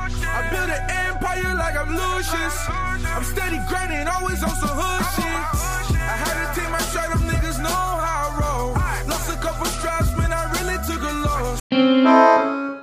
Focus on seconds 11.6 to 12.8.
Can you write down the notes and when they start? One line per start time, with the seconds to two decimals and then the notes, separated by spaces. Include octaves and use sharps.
11.72 C4 C#4
12.04 E4 A4 C5 D#5
12.36 C#4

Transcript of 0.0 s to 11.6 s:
I built an empire like I'm Lucius. I'm steady grinding, always on some hood shit. I had to take my shot, them niggas know how I roll. Lost a couple straps, when I really took a loss.